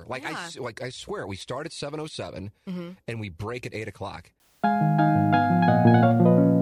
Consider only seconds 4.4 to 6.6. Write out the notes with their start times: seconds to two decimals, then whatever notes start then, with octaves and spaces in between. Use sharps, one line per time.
4.64 G#3 F5 G#5
4.81 D#3
4.99 D#4 F5 G#5
5.15 G#2
5.33 B3 F5 G#5
5.50 F3
5.62 G#5
5.68 A#2 D#5 F#5
5.85 A#2 G#5
5.94 F#5
6.02 A#3 C#5 F5
6.20 F3
6.25 B4 D#5
6.38 C#4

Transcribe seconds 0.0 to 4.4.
Like I Yeah. s- like I swear, we start at 7:07 and we break at eight o'clock.